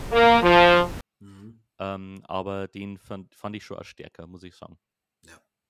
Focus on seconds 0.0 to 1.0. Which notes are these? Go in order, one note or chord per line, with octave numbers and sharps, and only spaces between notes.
A#3
F3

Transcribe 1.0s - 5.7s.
Mhm. Ähm, aber den fand, fand ich schon als stärker, muss ich sagen. Ja.